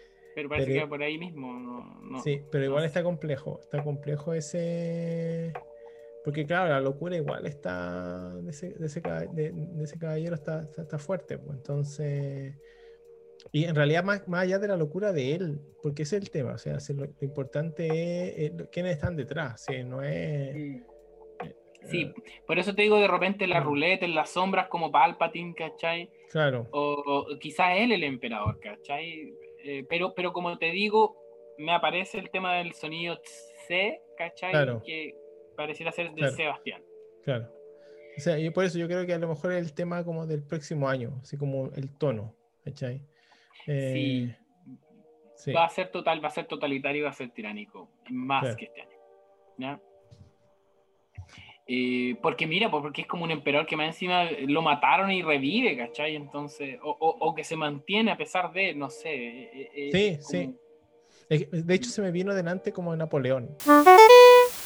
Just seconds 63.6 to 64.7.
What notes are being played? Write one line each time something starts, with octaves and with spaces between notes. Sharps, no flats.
D4
F#4
A4
B4